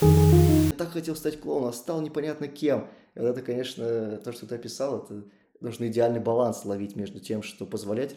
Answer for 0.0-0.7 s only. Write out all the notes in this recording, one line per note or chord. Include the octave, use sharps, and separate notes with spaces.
F2 D#3 G#4
G#4
F4
D#4